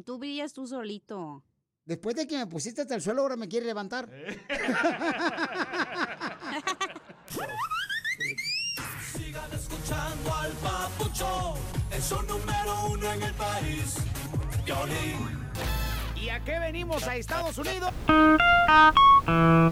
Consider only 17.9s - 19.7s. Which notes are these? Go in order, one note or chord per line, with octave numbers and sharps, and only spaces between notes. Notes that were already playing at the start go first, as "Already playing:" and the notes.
D#4
F5
D#4
C#6
E3